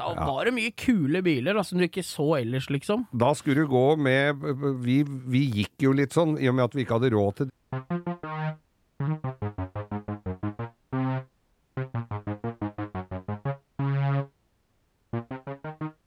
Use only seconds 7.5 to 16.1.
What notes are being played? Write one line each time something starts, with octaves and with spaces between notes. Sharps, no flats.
C3
F3
F3
D#3
C#3
D#3
C3
G#2
F#2
G#2
G#2
G#2
F#2
G#2
A#2
C3
C3
A#2
G#2
G#2
A#2
G#2
G#2
F#2
F#2
G#2
C#3
C#3
A#2
C3
C#3
D#3
D#3